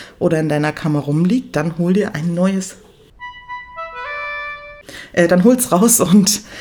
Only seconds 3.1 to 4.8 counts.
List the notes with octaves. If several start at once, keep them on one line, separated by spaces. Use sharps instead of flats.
B5
B5
E5
B4
D5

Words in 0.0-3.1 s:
oder in deiner Kammer rumliegt, dann hol dir ein neues,